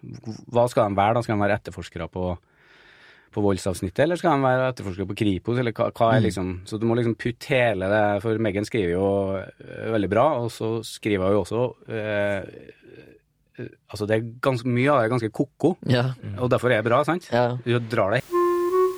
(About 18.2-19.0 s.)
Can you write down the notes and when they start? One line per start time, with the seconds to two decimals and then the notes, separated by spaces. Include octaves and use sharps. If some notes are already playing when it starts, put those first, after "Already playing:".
18.31 F4
18.71 F#4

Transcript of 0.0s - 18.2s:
Hva skal de være? da? Skal de være etterforskere på, på voldsavsnittet, eller skal han være etterforsker på Kripos, eller hva, hva er liksom Så du må liksom putte hele det For Megan skriver jo øh, veldig bra, og så skriver hun jo også øh, Altså, det er ganske mye av det er ganske ko-ko, Ja. og derfor er det bra, sant? Ja. Du drar det